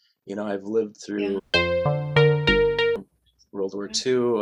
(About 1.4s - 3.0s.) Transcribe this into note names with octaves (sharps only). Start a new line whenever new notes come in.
F2 C5
D3
D3 A#4
G1 A#4
A#4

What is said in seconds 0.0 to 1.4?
you know, I've lived through.